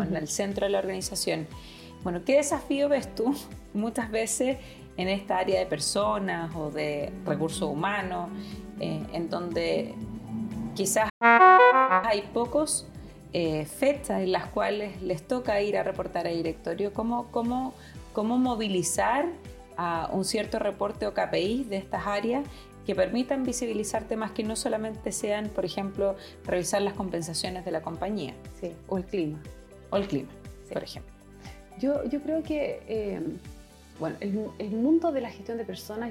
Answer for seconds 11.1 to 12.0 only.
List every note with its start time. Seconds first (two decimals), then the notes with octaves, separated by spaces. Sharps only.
11.23 A#3
11.39 F#4
11.59 B4
11.73 C4
11.90 F#3